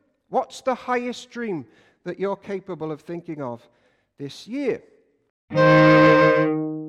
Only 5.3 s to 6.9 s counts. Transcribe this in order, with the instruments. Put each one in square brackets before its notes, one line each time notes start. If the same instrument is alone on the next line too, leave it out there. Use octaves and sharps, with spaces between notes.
[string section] D#3 [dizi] C5